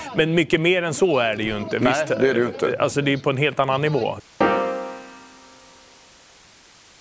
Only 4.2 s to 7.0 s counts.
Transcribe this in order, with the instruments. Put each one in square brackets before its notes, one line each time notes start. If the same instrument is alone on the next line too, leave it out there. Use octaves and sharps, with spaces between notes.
[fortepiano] F3 G3 A#3 C4 D#4 G4